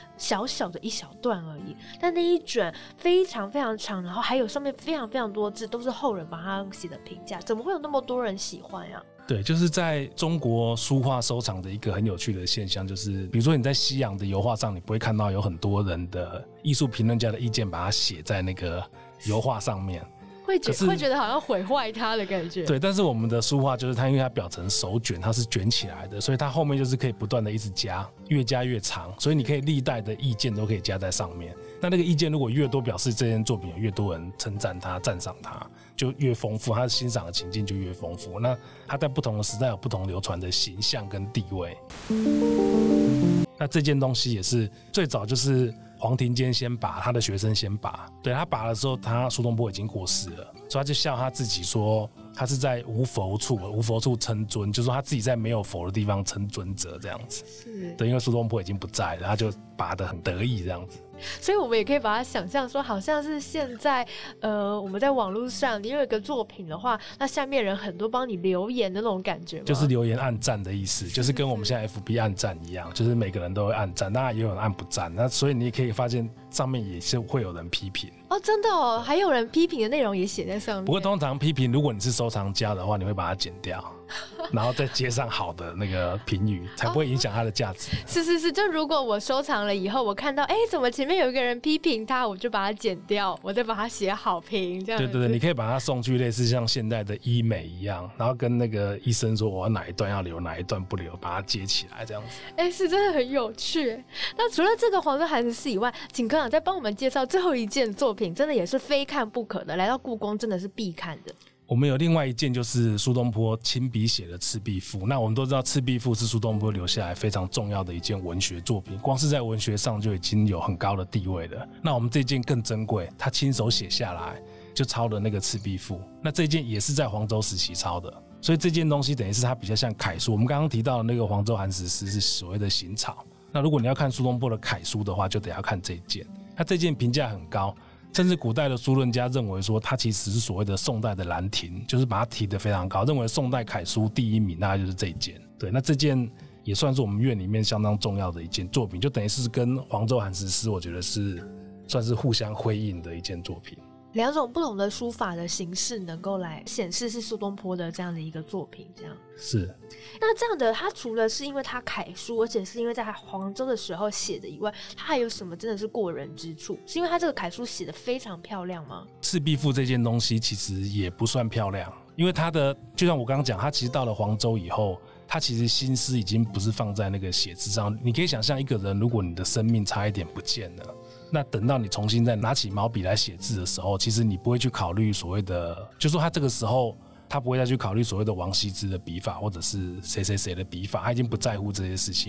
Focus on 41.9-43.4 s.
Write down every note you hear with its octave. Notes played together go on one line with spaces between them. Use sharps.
A3
D4
A#4
G4
A3
D4
C3
F3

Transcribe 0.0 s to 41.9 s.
小小的一小段而已，但那一卷非常非常长，然后还有上面非常非常多字，都是后人帮他写的评价。怎么会有那么多人喜欢呀？对，就是在中国书画收藏的一个很有趣的现象，就是比如说你在西洋的油画上，你不会看到有很多人的艺术评论家的意见，把它写在那个油画上面。会觉会觉得好像毁坏它的感觉。对，但是我们的书画就是它，因为它表层手卷，它是卷起来的，所以它后面就是可以不断的一直加，越加越长，所以你可以历代的意见都可以加在上面。那那个意见如果越多，表示这件作品有越多人称赞它、赞赏它，就越丰富，他欣赏的情境就越丰富。那他在不同的时代有不同流传的形象跟地位。